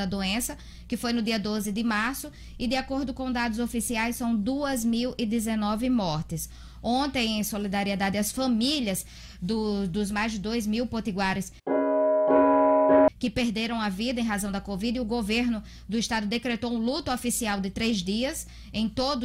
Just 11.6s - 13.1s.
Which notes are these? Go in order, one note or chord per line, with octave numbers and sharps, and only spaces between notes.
C#4 G#4 B4 D#5
C#4 G#4 B4 D#5
C#4 G#4 B4 D#5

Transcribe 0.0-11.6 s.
doença, que foi no dia 12 de março. E de acordo com dados oficiais, são 2.019 mortes. Ontem, em solidariedade às famílias do, dos mais de 2 mil potiguares